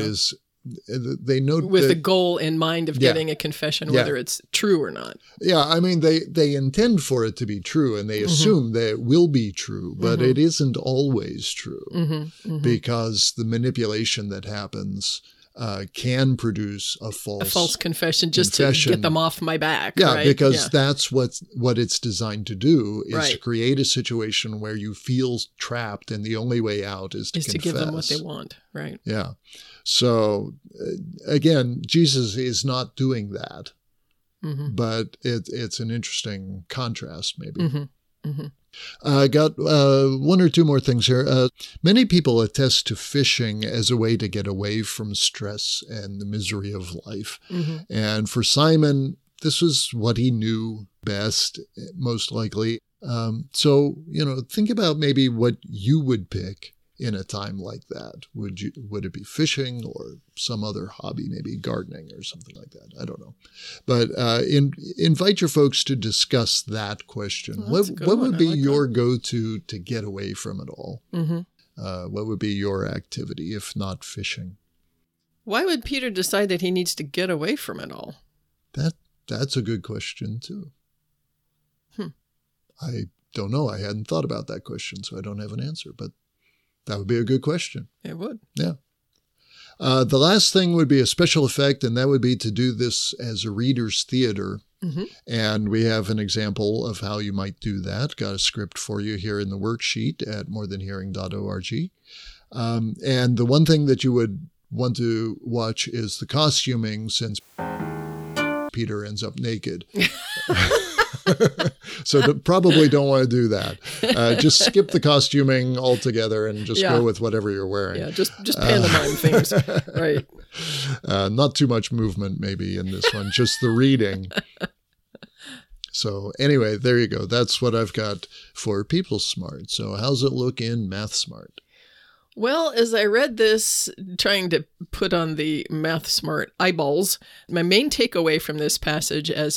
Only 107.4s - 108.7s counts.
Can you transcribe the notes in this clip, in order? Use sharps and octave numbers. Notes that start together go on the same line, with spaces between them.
E2 G#2 C4
D#2 E3 G#3
D4 F4 D5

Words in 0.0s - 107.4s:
is they note With that, the goal in mind of Yeah. getting a confession, Yeah. whether it's true or not. Yeah, I mean they they intend for it to be true and they Mhm. assume that it will be true, but Mhm. it isn't always true hmm because the manipulation that happens uh, can produce a false. A false confession just to get them off my back. yeah, right? because Yeah. that's what what it's designed to do is to create a situation where you feel trapped and the only way out is to is to give them what they want. Right. Yeah. So uh, again, Jesus is not doing that, hmm but it, it's an interesting contrast, maybe. hmm hmm I got uh, one or two more things here. Uh, many people attest to fishing as a way to get away from stress and the misery of life. hmm And for Simon, this was what he knew best, most likely. Um, so, you know, think about maybe what you would pick in a time like that. Would you would it be fishing or some other hobby, maybe gardening or something like that? I don't know. But uh, in, invite your folks to discuss that question. Well, what what one. would be like your go-to to get away from it all? hmm Uh, what would be your activity if not fishing? Why would Peter decide that he needs to get away from it all? That that's a good question too. Hmm. I don't know. I hadn't thought about that question, so I don't have an answer. But that would be a good question. It would. Yeah. Uh, the last thing would be a special effect, and that would be to do this as a reader's theater. hmm And we have an example of how you might do that. Got a script for you here in the worksheet at morethanhearing.org. Um, and the one thing that you would want to watch is the costuming since